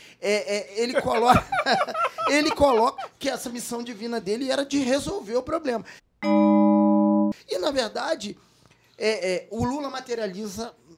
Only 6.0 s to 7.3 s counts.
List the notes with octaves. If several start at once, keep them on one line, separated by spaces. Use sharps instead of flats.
G#3 D#4 D5 G#5 B5